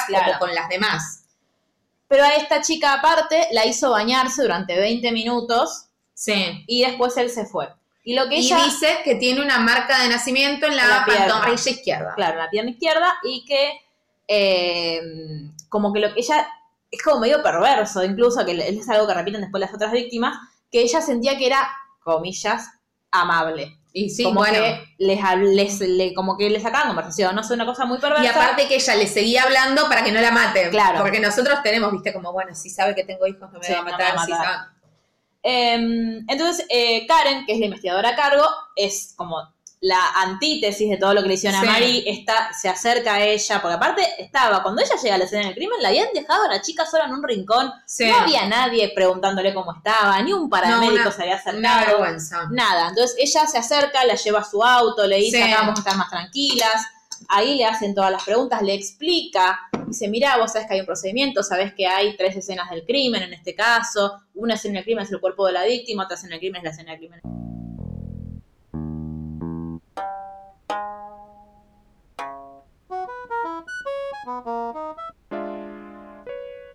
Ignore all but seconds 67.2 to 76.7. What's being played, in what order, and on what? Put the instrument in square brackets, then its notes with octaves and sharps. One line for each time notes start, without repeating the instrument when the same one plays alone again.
[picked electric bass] A#1
E1
D#2
E2
[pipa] G3
G#3
C#3
[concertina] F#4
B4
A#4
E4
F#6
C#5
G#5
B3
A#3
D#4
E5
[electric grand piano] G#3 D4 F4 D5 E5 F5
B4 C#5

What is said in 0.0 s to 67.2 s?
Claro. como con las demás. Pero a esta chica aparte la hizo bañarse durante 20 minutos Sí. y después él se fue. Y lo que Y ella... dice que tiene una marca de nacimiento en la, la pantorrilla izquierda. claro, en la pierna izquierda y que eh, como que lo que ella es como medio perverso, incluso que es algo que repiten después las otras víctimas, que ella sentía que era, comillas, amable. Y sí, como bueno. que les, les- le, como que le sacaban conversación, no sé, una cosa muy perversa. Y aparte que ella le seguía hablando para que no la maten. Claro. Porque nosotros tenemos, viste, como, bueno, si sabe que tengo hijos no me Sí, va a no me matar. va a si matar. sabe- Em, entonces, eh, Karen, que es la investigadora a cargo, es como la antítesis de todo lo que le hicieron Sí. a Mari, está, se acerca a ella, porque aparte estaba, cuando ella llega a la escena del crimen, la habían dejado a la chica sola en un rincón, Sí. no había nadie preguntándole cómo estaba, ni un paramédico No, una- se había acercado, nada. Entonces ella se acerca, la lleva a su auto, le dice, Sí. acá vamos a estar más tranquilas, ahí le hacen todas las preguntas, le explica, dice, mira, vos sabés que hay un procedimiento, sabés que hay tres escenas del crimen en este caso, una escena del crimen es el cuerpo de la víctima, otra escena del crimen es la escena del crimen